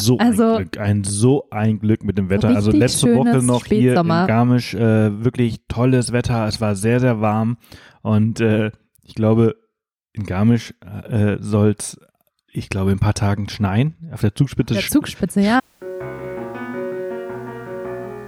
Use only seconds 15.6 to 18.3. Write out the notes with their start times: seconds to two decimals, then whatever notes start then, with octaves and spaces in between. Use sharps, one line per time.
15.82 F#3
16.00 C2
16.19 F#3
16.37 A#2
16.55 B3
16.74 F#3
16.92 F#3
17.11 A#3
17.30 B1
17.47 A#3
17.66 F#3
17.85 B1
18.03 G#3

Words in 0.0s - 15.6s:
So also ein Glück, ein so ein Glück mit dem Wetter. Also letzte Woche noch hier in Garmisch äh, wirklich tolles Wetter. Es war sehr, sehr warm und äh, ich glaube, in Garmisch äh, soll's, ich glaube, in ein paar Tagen schneien. Auf der Zugspitze der Zugspitze, ja.